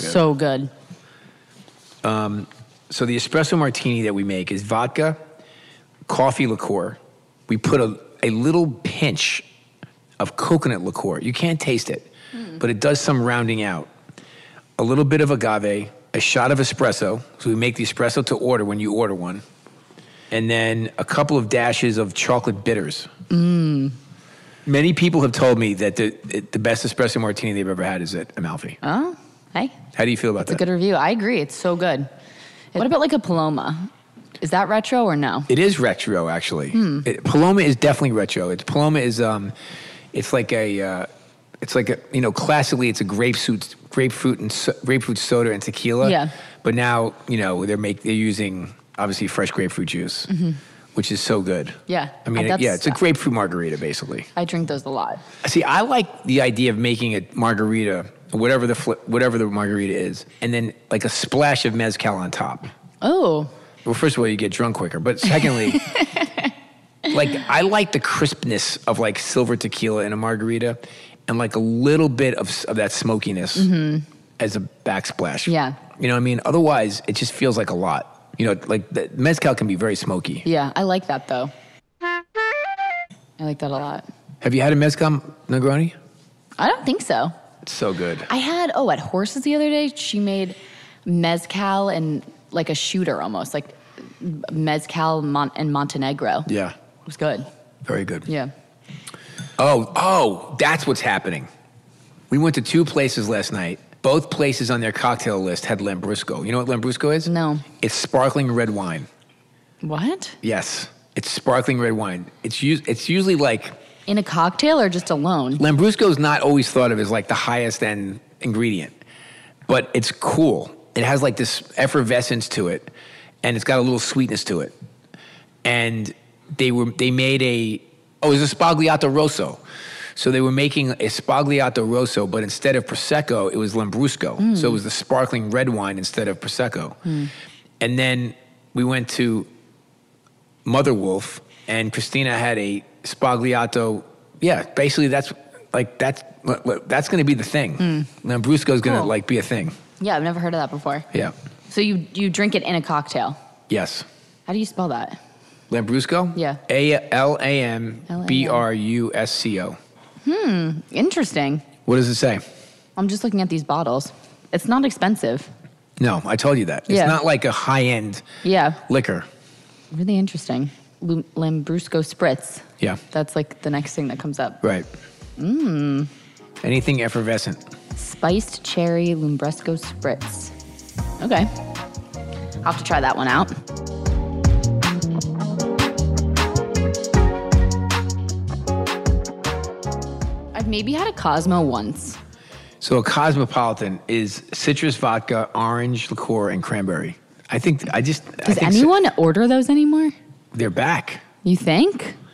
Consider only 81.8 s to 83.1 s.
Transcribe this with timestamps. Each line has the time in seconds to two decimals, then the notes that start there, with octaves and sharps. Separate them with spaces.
82.01 F4
82.35 A4
82.52 D5
82.65 G5
82.77 G5
82.90 F5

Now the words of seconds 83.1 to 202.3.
I like that a lot. Have you had a mezcal Negroni? I don't think so. It's so good. I had oh at Horses the other day. She made mezcal and like a shooter almost like mezcal Mon- and Montenegro. Yeah. It was good. Very good. Yeah. Oh, oh, that's what's happening. We went to two places last night. Both places on their cocktail list had Lambrusco. You know what Lambrusco is? No. It's sparkling red wine. What? Yes, it's sparkling red wine. It's us- it's usually like In a cocktail or just alone? Lambrusco is not always thought of as like the highest end ingredient, but it's cool. It has like this effervescence to it, and it's got a little sweetness to it. And they were they made a oh, it was a Sbagliato Rosso. So they were making a Sbagliato Rosso, but instead of Prosecco, it was Lambrusco. Mm. So it was the sparkling red wine instead of Prosecco. And then we went to Mother Wolf, and Christina had a Sbagliato. Yeah, basically that's like that's that's going to be the thing. Mm. Lambrusco is going to Cool. like be a thing. Yeah, I've never heard of that before. Yeah. So you you drink it in a cocktail. Yes. How do you spell that? Lambrusco. Yeah. A L A M B R U S C O. Hmm, interesting. What does it say? I'm just looking at these bottles. It's not expensive. No, I told you that. It's Yeah. not like a high end Yeah, liquor. really interesting. Lu- Lambrusco spritz. Yeah. That's like the next thing that comes up. Right. Mmm. Anything effervescent. Spiced cherry Lambrusco spritz. Okay. I'll have to try that one out. I've maybe had a Cosmo once. So a cosmopolitan is citrus vodka, orange liqueur, and cranberry. I think I just I Does so- anyone order those anymore? they're back. You think?